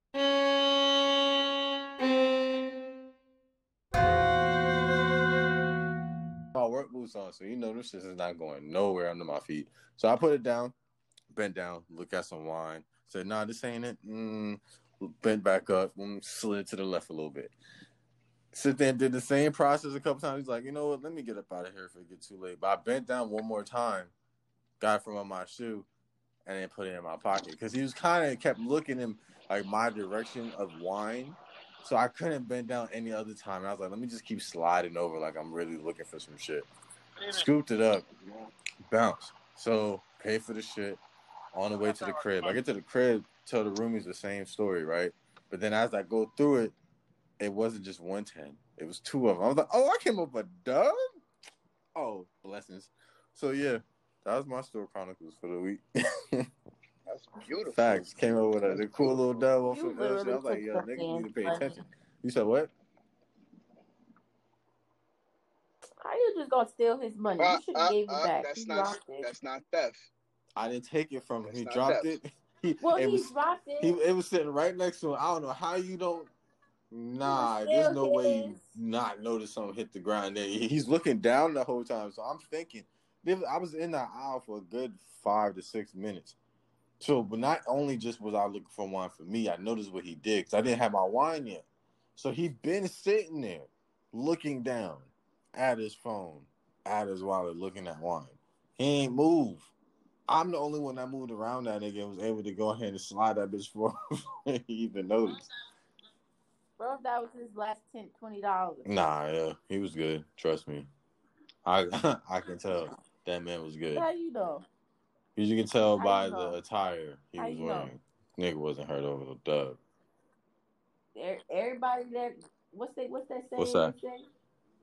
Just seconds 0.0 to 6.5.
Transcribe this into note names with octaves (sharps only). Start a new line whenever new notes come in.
C#4
C4
E2 A#2 F4 F#4 C5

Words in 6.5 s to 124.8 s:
my work boots on, so you know this shit is not going nowhere under my feet. So I put it down, bent down, look at some wine. Said, "Nah, this ain't it." Mm, bent back up, slid to the left a little bit. Sit there and did the same process a couple times. He's like, "You know what? Let me get up out of here if it get too late." But I bent down one more time, got from on my shoe, and then put it in my pocket because he was kind of kept looking in like my direction of wine. So I couldn't bend down any other time. And I was like, let me just keep sliding over like I'm really looking for some shit. Scooped it up, bounce. So pay for the shit on the way to the crib. I get to the crib, tell the roomies the same story, right? But then as I go through it, it wasn't just 110. It was two of them. I was like, oh, I came up a dub? Oh, blessings. So yeah, that was my store chronicles for the week. That's beautiful. Facts. Came up with a, the cool little dub off You of that shit. I was like, yo, took niggas need to pay man's attention. You said what? How you just gonna steal his money? Uh, You should have uh, gave it uh, back. that's He not that's not theft. I didn't take it from him. That's He dropped theft. it. He, Well, it he was dropped it. he it was sitting right next to him. I don't know how you don't. Nah, there's still no way you not notice something hit the ground. There, he's looking down the whole time. So I'm thinking, I was in the aisle for a good five to six minutes. So, but not only just was I looking for wine for me, I noticed what he did because I didn't have my wine yet. So he'd been sitting there, looking down at his phone, at his wallet, looking at wine. He ain't move. I'm the only one that moved around that nigga and was able to go ahead and slide that bitch for he even noticed. Bro, if that was his last 10 20. dollars. Nah, yeah, he was good. Trust me. I I can tell that man was good. How you know? Because you can tell by the attire he How was you know? wearing. Nigga wasn't hurt over the dub. Er- Everybody that what's that what's that saying? What's that? say?